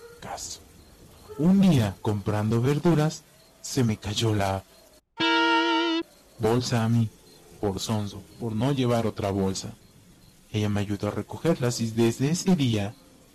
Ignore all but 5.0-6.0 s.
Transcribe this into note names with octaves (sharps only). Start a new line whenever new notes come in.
E4 A#4